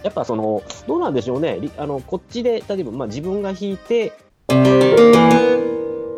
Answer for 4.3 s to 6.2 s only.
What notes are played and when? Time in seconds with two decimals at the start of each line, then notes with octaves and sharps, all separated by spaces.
4.49 C3 D5
4.65 G3
4.71 C5
4.81 D#3
4.92 A#4
4.97 A#3
5.13 E3 A#4
5.31 B3